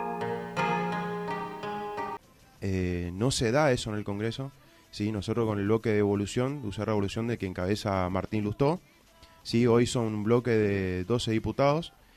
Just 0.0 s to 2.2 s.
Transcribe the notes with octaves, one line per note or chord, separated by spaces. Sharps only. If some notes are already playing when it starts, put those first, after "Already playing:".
Already playing: F3 A#3 F4 G#4
A#2
F3 A#3 F4 G#4
G#3
D#4 G4
G#3
D#4 G4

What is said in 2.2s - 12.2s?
eh, no se da eso en el Congreso. ¿sí? Nosotros con el bloque de evolución, de usar revolución de que encabeza Martín Lustó, ¿sí? hoy son un bloque de 12 diputados,